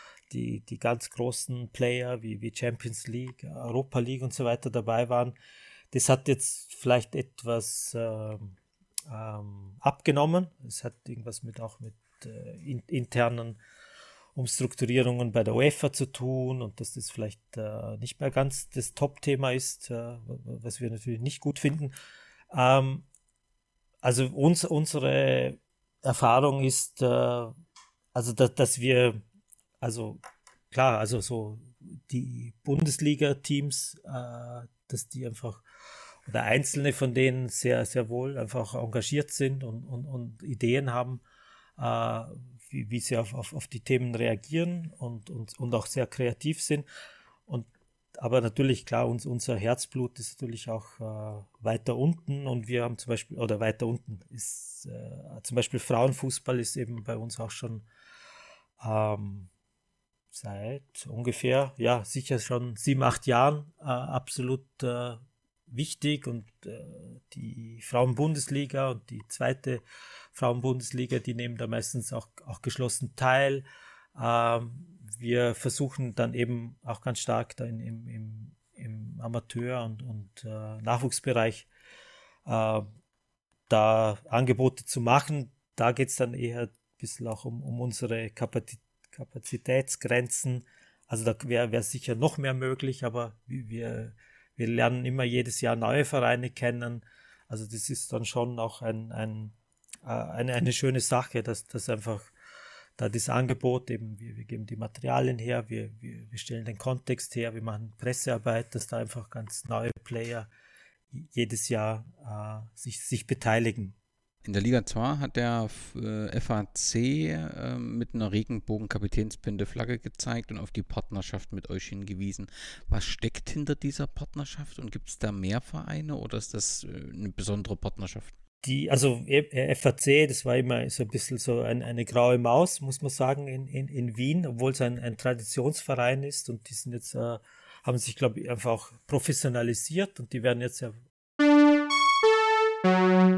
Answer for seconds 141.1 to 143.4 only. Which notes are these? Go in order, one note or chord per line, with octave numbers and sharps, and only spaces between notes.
D4
C#6
A4
F#3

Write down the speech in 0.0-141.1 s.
die, die ganz großen Player wie, wie Champions League, Europa League und so weiter dabei waren. Das hat jetzt vielleicht etwas äh, ähm, abgenommen. Es hat irgendwas mit auch mit äh, in, internen Umstrukturierungen bei der UEFA zu tun und dass das vielleicht äh, nicht mehr ganz das Top-Thema ist, äh, was wir natürlich nicht gut finden. Ähm, also uns, unsere Erfahrung ist, äh, also dass, dass wir, also klar, also so die Bundesliga-Teams, äh, dass die einfach oder einzelne von denen sehr, sehr wohl einfach engagiert sind und, und, und Ideen haben, äh, wie, wie sie auf, auf, auf die Themen reagieren und, und, und auch sehr kreativ sind. Und aber natürlich, klar, uns, unser Herzblut ist natürlich auch äh, weiter unten und wir haben zum Beispiel, oder weiter unten ist äh, zum Beispiel Frauenfußball ist eben bei uns auch schon ähm, seit ungefähr, ja, sicher schon sieben, acht Jahren äh, absolut äh, wichtig und äh, die Frauenbundesliga und die zweite Frauenbundesliga, die nehmen da meistens auch, auch geschlossen teil. Ähm, wir versuchen dann eben auch ganz stark da in, im, im, im Amateur- und, und äh, Nachwuchsbereich äh, da Angebote zu machen. Da geht's dann eher ein bisschen auch um, um unsere Kapazitätsgrenzen. Also da wäre wär sicher noch mehr möglich, aber wir, wir lernen immer jedes Jahr neue Vereine kennen. Also das ist dann schon auch ein, ein, äh, eine, eine schöne Sache, dass das einfach da das Angebot eben, wir, wir geben die Materialien her, wir, wir, wir stellen den Kontext her, wir machen Pressearbeit, dass da einfach ganz neue Player jedes Jahr äh, sich, sich beteiligen. In der Liga 2 hat der FAC äh, mit einer Regenbogen-Kapitänspinde Flagge gezeigt und auf die Partnerschaft mit euch hingewiesen. Was steckt hinter dieser Partnerschaft und gibt es da mehr Vereine oder ist das äh, eine besondere Partnerschaft? Die, also äh, FAC, das war immer so ein bisschen so ein, eine graue Maus, muss man sagen, in, in, in Wien, obwohl es ein, ein Traditionsverein ist und die sind jetzt, äh, haben sich, glaube ich, einfach auch professionalisiert und die werden jetzt ja